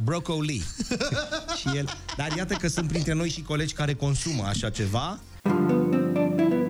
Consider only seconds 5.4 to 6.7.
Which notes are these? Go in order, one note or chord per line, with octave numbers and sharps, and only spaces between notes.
G2 D3 F3 G3
B3
C4
D4
E4
B3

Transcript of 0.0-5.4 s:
Broccoli. și el. Dar iată că sunt printre noi și colegi care consumă așa ceva.